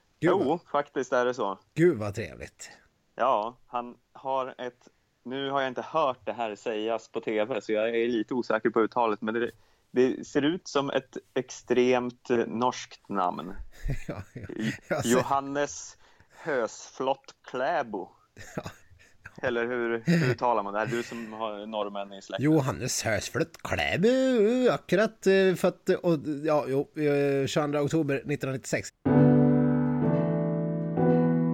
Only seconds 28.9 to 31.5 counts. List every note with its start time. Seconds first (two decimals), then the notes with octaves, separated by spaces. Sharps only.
29.05 D2 D3 B3 D4 A4
30.02 E3 A3 D4
30.97 E3 B3 F#4 B4